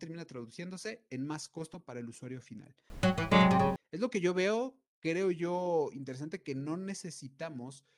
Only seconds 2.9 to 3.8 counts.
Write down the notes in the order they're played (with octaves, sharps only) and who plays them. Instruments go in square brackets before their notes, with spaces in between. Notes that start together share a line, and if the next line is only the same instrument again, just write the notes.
[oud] F#3
E3
[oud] D3 [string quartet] F#3 G#3
[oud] C3
C3
C#3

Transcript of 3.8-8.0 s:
Es lo que yo veo creo yo interesante que no necesitamos,